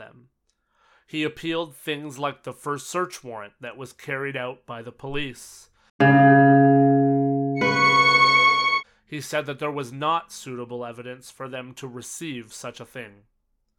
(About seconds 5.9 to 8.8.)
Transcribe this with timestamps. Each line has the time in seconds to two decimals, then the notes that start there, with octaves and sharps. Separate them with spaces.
6.00 C#3
7.61 B4 C#6 C#7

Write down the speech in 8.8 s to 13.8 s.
He said that there was not suitable evidence for them to receive such a thing.